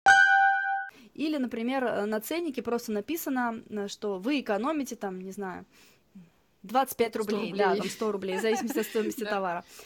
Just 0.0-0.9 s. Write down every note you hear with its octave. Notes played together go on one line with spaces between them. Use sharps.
G5 F#6 G6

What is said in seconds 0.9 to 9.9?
Или, например, на ценнике просто написано, что вы экономите там, не знаю, 25 рублей, рублей, да, там 100 рублей, в зависимости от стоимости товара.